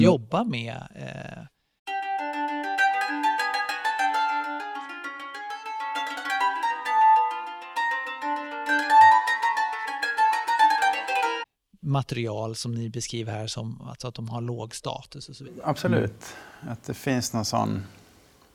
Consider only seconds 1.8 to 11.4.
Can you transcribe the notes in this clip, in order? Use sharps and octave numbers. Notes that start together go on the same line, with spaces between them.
G4
G4
D4
D4
D4
G4
G4 G5
B3
G#5
D4
G4 A5
B3 G#5
B3 G#5
F#4 G#5
A4 A5
D4 G5
A4 F5
D4
D4
G#4
C#4
F4
C#4
C#4
G#4
A4
A4
C#4
C#4 F5
E5
C#4
F#5
C#4 G5
G4 B5
E4
A#5
B3
B3 A5
B3
B3
F4
F4
C4
C4 A#5
C4
C4
D4
D4
A#3
D4 G5
D4 G#5
A5
F#4 A#5
F#4 B5
A3 A#5
A3 A#5
F#4 A5
A3
C#4 G#5
A#3 G#5
A4 A5
F#4 A#5
F#4 A#5
A5
D#4
G#5
A#3 G5
E4 C#5
G4 C5
B4
E4 A#4